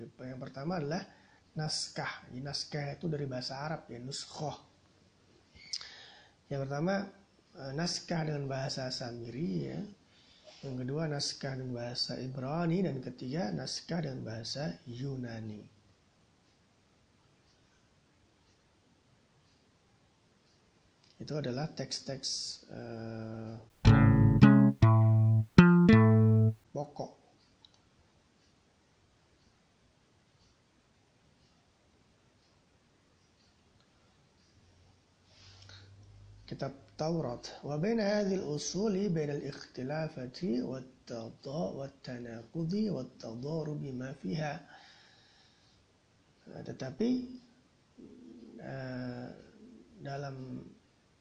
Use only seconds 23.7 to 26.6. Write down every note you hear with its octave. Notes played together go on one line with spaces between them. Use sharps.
G#1 A2 C#3
C3 G#3 C#4
A2
F3
A2 A3